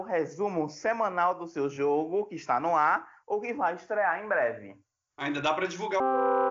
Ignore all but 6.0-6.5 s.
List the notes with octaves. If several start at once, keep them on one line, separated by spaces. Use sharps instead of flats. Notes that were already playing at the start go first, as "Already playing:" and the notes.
Already playing: C4 G4
B4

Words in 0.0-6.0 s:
o resumo semanal do seu jogo que está no ar ou que vai estrear em breve. Ainda dá para divulgar